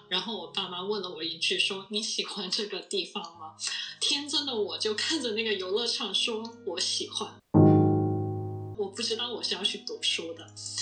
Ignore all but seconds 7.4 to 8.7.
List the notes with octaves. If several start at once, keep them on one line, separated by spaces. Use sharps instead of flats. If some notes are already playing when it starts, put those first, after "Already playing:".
G#2 D#3 F#3